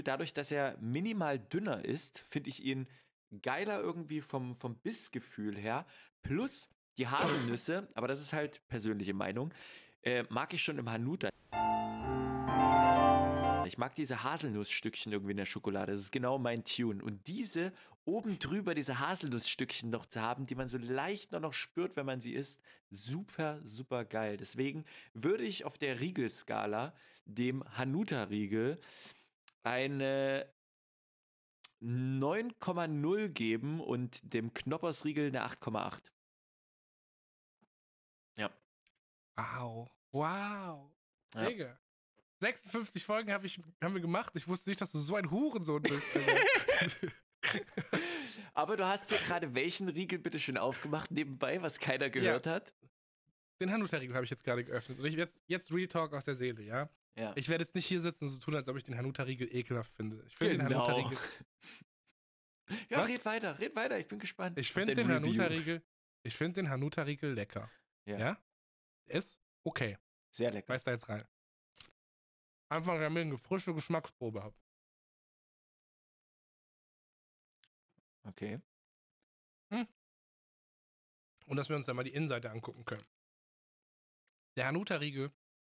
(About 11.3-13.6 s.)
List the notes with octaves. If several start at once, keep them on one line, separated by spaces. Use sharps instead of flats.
A1 A2 F5 A5
D2 C3
F1 F2 D3 G5 C6
F5 A5
F5 A5
C5 F5
F1 F2 D3 D5 G5
G5
D3 C5 F5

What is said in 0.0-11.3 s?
Dadurch, dass er minimal dünner ist, finde ich ihn geiler irgendwie vom, vom Bissgefühl her. Plus die Haselnüsse, aber das ist halt persönliche Meinung, äh, mag ich schon im Hanuta.